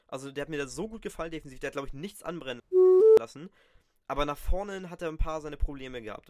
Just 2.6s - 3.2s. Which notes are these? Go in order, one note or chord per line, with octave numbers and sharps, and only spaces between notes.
F#4
A4